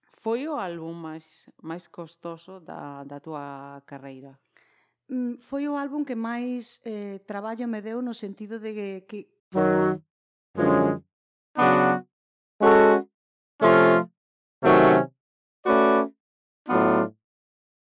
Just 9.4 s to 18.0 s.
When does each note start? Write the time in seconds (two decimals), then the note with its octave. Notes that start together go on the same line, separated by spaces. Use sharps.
9.54 F#2 D#3 F#3
10.56 F#2 D3 F3 G#3 C#4
11.58 C#3 F#3 B3 D4 F#4
12.60 G#3 C#4 F#4 A4
13.61 C3 F3 A3 C#4 F4
14.63 C3 D#3 F#3 A3 C#4
15.64 A3 C#4 F#4 B4 D5
16.67 A2 F#3 B3 D4 F4